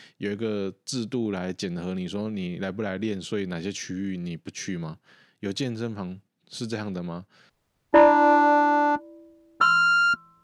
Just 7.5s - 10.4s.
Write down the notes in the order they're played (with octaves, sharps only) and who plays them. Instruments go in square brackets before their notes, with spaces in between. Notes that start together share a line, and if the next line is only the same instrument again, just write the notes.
[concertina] D4 [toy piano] E4 D5 B5
[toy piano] C6 E6 [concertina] F6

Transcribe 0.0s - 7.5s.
有一个制度来检核你说你来不来练，所以哪些区域你不去吗？有健身房是这样的吗？